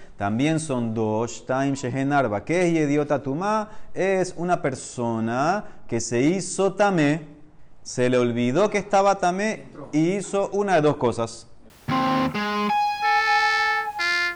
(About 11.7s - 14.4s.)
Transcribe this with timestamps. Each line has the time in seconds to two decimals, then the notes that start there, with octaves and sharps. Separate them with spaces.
11.89 D#2 C4
12.35 G#3
12.70 G#5
13.04 A4
13.99 F4